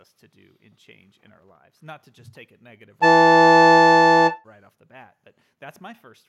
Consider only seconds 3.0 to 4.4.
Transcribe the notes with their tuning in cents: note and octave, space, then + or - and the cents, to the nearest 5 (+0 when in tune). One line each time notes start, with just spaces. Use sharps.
E3 +0 A5 -5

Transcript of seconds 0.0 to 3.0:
us to do in change in our lives. Not to just take it negative